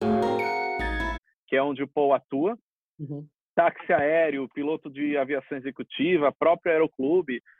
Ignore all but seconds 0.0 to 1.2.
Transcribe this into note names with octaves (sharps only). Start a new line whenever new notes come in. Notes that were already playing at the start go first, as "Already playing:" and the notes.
A2 F#4 G#4 F5
C4 A#4
F#5 C#7
A1 D#4 G#6 A6
E4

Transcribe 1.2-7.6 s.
que é onde o Paul atua. Uhum. Táxi aéreo, piloto de aviação executiva, próprio aeroclube.